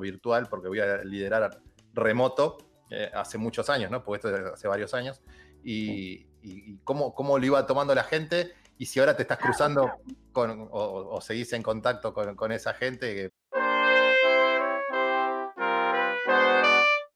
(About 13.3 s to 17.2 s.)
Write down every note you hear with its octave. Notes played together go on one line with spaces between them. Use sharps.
A#3 D4 G4 C5
C4 E4 G4
C#5
C4 E4 G4 C5
G3 C4 F4 A#4
B4
G#3 B3 D4 F#4 C5
D5